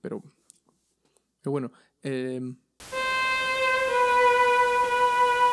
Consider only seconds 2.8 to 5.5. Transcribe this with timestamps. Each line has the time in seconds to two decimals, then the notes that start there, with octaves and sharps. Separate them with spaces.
2.94 C5
3.90 B4
4.86 B4